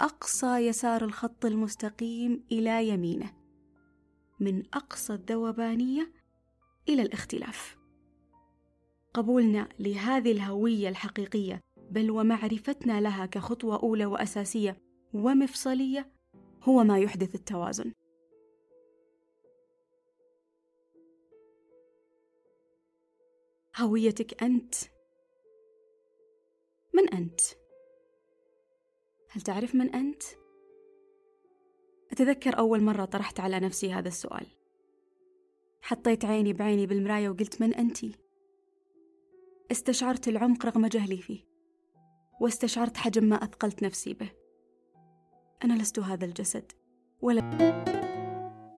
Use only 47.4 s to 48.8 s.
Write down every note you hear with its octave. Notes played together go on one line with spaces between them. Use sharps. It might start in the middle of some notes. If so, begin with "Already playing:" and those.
Already playing: A#2
D#4
F3 E4
F3 F#4
G4
F#4
A2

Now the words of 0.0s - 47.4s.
أقصى يسار الخط المستقيم إلى يمينه، من أقصى الذوبانية إلى الاختلاف. قبولنا لهذه الهوية الحقيقية بل ومعرفتنا لها كخطوة أولى وأساسية ومفصلية هو ما يحدث التوازن. هويتك أنت من أنت؟ هل تعرف من أنت؟ أتذكر أول مرة طرحت على نفسي هذا السؤال حطيت عيني بعيني بالمراية وقلت من أنتِ؟ استشعرت العمق رغم جهلي فيه واستشعرت حجم ما أثقلت نفسي به أنا لست هذا الجسد ولا